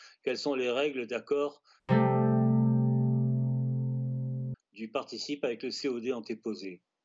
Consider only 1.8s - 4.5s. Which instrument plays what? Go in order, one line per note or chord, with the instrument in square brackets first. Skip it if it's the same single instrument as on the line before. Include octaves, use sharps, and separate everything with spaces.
[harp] C3 G3 A3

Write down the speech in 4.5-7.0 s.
du participe avec le COD antéposé.